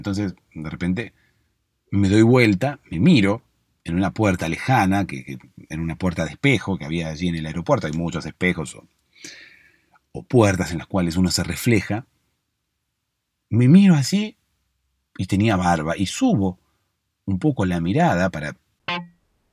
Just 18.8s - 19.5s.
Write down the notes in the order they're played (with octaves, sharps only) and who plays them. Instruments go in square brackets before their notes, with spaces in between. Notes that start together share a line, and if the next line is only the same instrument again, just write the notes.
[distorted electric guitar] F3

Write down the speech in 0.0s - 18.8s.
Entonces, de repente, me doy vuelta, me miro en una puerta lejana, que, en una puerta de espejo que había allí en el aeropuerto. Hay muchos espejos o, o puertas en las cuales uno se refleja. Me miro así y tenía barba y subo un poco la mirada para